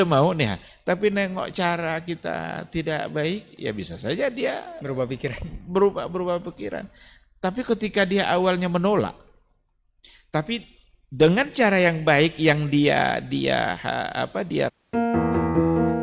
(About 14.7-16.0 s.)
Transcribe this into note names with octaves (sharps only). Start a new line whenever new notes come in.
A#3
E2
E2
E3
A#3